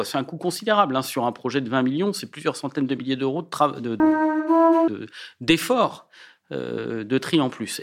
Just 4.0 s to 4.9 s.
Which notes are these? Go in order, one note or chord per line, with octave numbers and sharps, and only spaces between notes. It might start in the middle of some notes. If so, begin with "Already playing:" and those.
Already playing: D#4
E4
E4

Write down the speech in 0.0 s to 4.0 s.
C'est un coût considérable hein, sur un projet de 20 millions, c'est plusieurs centaines de milliers d'euros